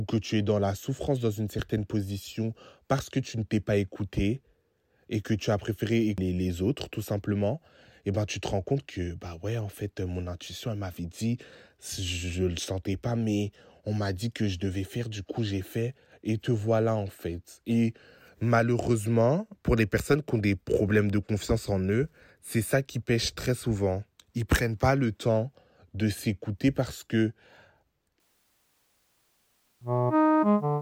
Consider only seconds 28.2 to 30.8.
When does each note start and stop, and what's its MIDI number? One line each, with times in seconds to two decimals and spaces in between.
29.84 30.08 47
30.11 30.42 63
30.44 30.56 56
30.61 30.77 50